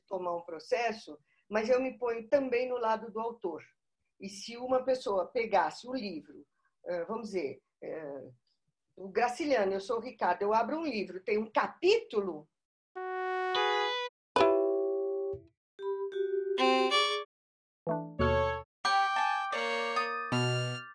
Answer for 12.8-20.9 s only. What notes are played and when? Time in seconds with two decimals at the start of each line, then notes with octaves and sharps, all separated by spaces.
12.97 F#4
13.56 G#4 B4
14.36 E4 F4 G4 B4 C#5
15.79 G4 B5
16.12 F#4 G4
16.57 C4 F#4 G4
16.91 G#4 D5 C#6
17.87 E3 A3 D4
18.19 D#2 B2 A4 C#5 F6
18.85 G4 C#5 G5 B5 D6 G6
19.16 G#5 A5
19.52 A#3 C#5 D5
19.96 D#6 A6
20.32 B2 F6